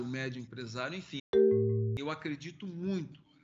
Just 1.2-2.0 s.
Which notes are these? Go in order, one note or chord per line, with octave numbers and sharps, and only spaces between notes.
A3 G4 A#4
A2
A2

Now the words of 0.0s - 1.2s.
o médio empresário, enfim,